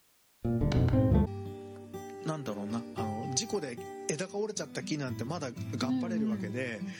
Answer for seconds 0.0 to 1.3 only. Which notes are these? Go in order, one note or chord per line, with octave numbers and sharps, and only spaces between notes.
A#2
D#1 D3
B1 F2 B2
G#2 B2 C4
D2 G2 F3 A3